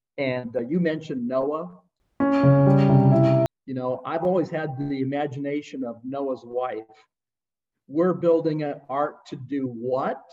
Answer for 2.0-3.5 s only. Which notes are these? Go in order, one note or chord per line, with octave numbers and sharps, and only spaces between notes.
C#4
C#3
G3
C3
E4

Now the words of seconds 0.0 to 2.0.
And uh, you mentioned Noah.